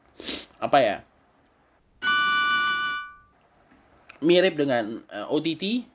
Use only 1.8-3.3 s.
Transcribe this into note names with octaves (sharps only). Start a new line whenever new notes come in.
D6 F#6